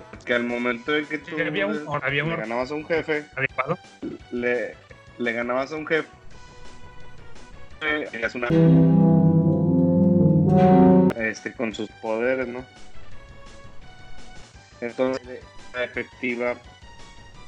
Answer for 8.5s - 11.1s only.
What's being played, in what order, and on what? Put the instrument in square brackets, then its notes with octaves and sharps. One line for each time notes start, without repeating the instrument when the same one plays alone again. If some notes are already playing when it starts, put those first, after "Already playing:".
Already playing: [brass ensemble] E3 [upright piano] G3
[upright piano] C4
G2
D#3
[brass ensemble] F3 [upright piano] G3
[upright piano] C4
G2
D#3
[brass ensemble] F#3 [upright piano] G3
[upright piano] C4